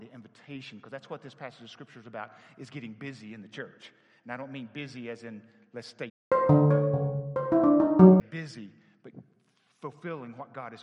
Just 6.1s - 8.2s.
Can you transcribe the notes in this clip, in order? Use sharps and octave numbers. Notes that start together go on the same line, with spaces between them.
C5
D3
C#5
C#3
C5
E4
D4
D#4
F#3